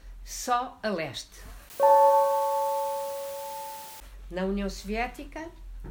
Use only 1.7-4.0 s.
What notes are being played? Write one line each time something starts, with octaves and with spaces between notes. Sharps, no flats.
C#5 A5